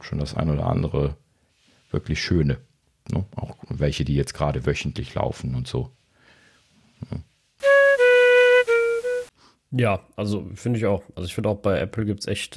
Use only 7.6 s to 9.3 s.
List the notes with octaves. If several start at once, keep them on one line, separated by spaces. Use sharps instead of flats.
C#5
B4
A#4
B4